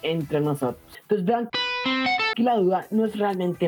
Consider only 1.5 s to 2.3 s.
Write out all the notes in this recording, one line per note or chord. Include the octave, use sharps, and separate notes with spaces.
B4
C4
F#5
A4